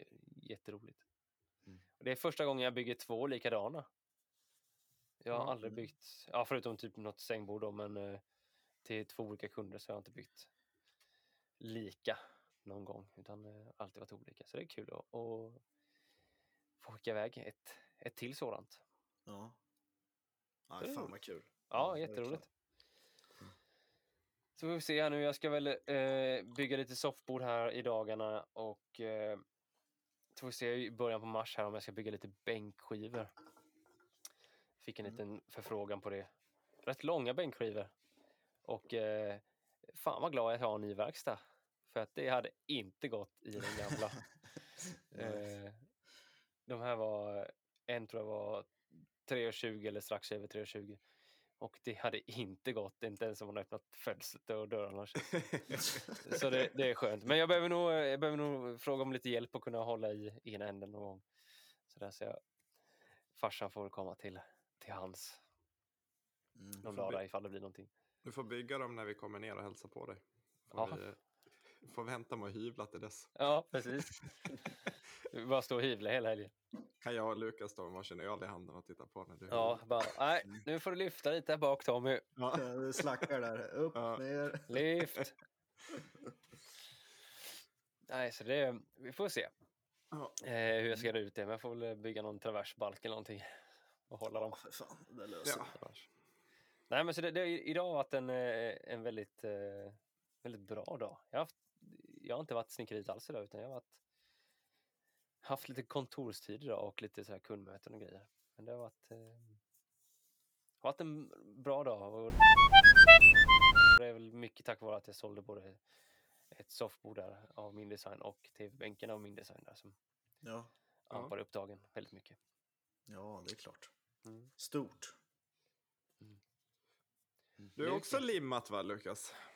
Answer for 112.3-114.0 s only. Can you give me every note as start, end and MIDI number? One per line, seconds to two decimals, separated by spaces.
112.40 112.53 81
112.57 112.66 85
112.72 112.79 79
112.84 112.91 92
112.96 113.03 91
113.07 113.17 76
113.21 113.31 100
113.35 113.43 93
113.48 113.60 84
113.60 113.70 84
113.75 113.95 89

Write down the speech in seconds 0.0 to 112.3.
är jätteroligt. Mm. Och det är första gången jag bygger två likadana. Jag har Ja, aldrig mm. byggt, ja, förutom typ något sängbord då, men eh, till två olika kunder så har jag inte byggt lika någon gång, utan eh, alltid varit olika. Så det är kul att, att få skicka iväg ett, ett till sådant. Ja. Ja, är fan vad kul. Ja, verkligen. jätteroligt. Så får vi se här nu. Jag ska väl eh, bygga lite soffbord här i dagarna och eh, får vi se i början på mars här om jag ska bygga lite bänkskivor. Fick en Mm. liten förfrågan på det. Rätt långa bänkskivor. Och eh, fan vad glad jag är att ha en ny verkstad. För att det hade inte gått i den gamla. Eh, de här var, en tror jag var 3,20 eller strax över 3,20. Och det hade inte gått, inte ens om man öppnat fönstret och dörrarna. Så det, det är skönt. Men jag behöver, nog, jag behöver nog fråga om lite hjälp att kunna hålla i ena änden någon gång. Så där så jag, farsan får komma till, till hans Mm. någon får dag bli- där ifall det blir någonting. Du får bygga dem när vi kommer ner och hälsar på dig. Får, Ja. vi, får vänta med att hyvla till dess. Ja, precis. Vi bara stå och hyvla hela helgen. Kan jag och Lukas ta varsin öl i handen och titta på när du Ja, bara, nej, nu får du lyfta lite här bak Tommy. Ja. Det slackar där. Upp, Ja. ner. Lyft! Nej, så det, vi får se Ja. eh, hur jag ska göra ut det. Men jag får väl bygga någon traversbalk eller någonting och hålla dem. Ja, för fan. Det löser Ja. annars. Nej, men så det, det, idag har varit en, eh, en väldigt, eh, väldigt bra dag. Jag har, haft, jag har inte varit snickeriet alls idag, utan jag har varit, haft lite kontorstid idag och lite så här kundmöten och grejer. Men det har varit, eh, varit en bra dag och